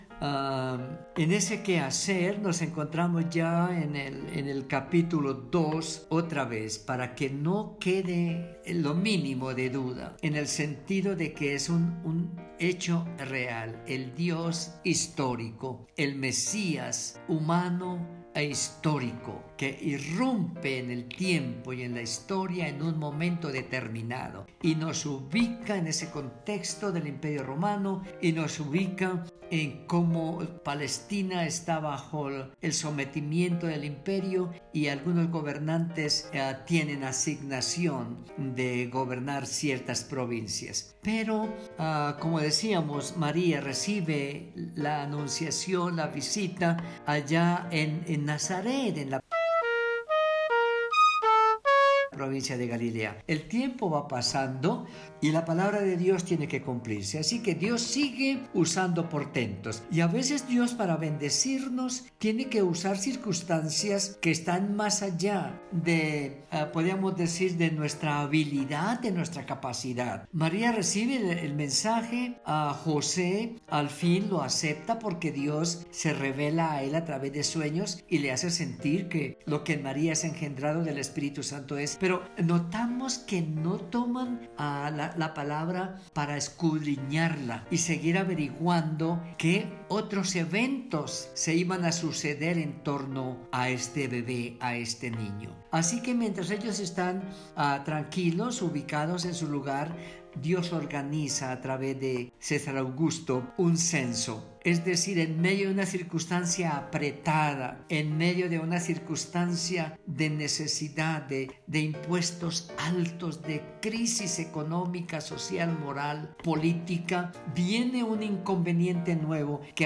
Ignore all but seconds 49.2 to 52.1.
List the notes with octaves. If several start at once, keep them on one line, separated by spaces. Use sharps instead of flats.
E5
A#4
D#5
A#4
D#6
A4
C#5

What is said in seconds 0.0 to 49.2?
en ese quehacer nos encontramos ya en el, en el capítulo 2 otra vez, para que no quede lo mínimo de duda, en el sentido de que es un, un hecho real, el Dios histórico, el Mesías humano e histórico que irrumpe en el tiempo y en la historia en un momento determinado y nos ubica en ese contexto del imperio romano y nos ubica en cómo Palestina está bajo el sometimiento del imperio y algunos gobernantes eh, tienen asignación de gobernar ciertas provincias. Pero, ah, como decíamos, María recibe la anunciación, la visita allá en, en Nazaret, en la